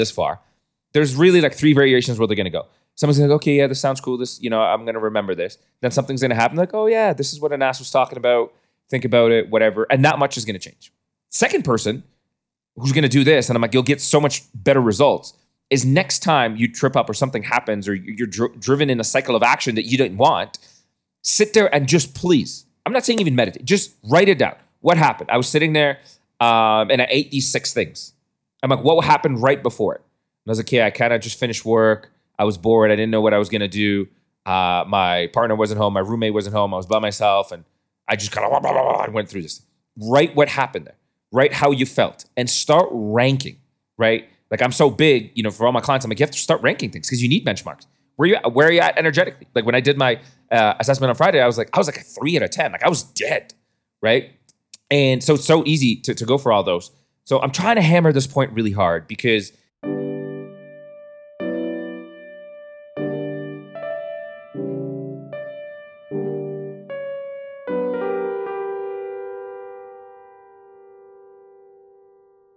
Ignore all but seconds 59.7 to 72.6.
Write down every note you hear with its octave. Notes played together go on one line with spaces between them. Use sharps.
D3 G3 B3 D4 D5
F#3 B3 E4 D5
D3 G3 A#3 D4 D5
E5
D5
E5
C#3 E3 G3 C#4 E4
D5
D3 G3 A#3
C#5
F#3 B3 D4 B4
A#4
G4
A#4
G4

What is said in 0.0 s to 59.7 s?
this far, there's really like three variations where they're gonna go someone's like, okay, yeah, this sounds cool. This, you know, I'm gonna remember this. Then something's gonna happen. Like, oh yeah, this is what Anas was talking about. Think about it, whatever. And not much is gonna change. Second person who's gonna do this, and I'm like, you'll get so much better results. Is next time you trip up or something happens or you're dr- driven in a cycle of action that you didn't want, sit there and just please. I'm not saying even meditate. Just write it down. What happened? I was sitting there um, and I ate these six things. I'm like, what happened right before it? And I was like, yeah, I kind of just finished work. I was bored. I didn't know what I was gonna do. Uh, my partner wasn't home. My roommate wasn't home. I was by myself, and I just kind of went through this. Write what happened there. Write how you felt, and start ranking. Right? Like I'm so big, you know, for all my clients, I'm like, you have to start ranking things because you need benchmarks. Where you at, where are you at energetically? Like when I did my uh, assessment on Friday, I was like, I was like a three out of ten. Like I was dead. Right? And so it's so easy to, to go for all those. So I'm trying to hammer this point really hard because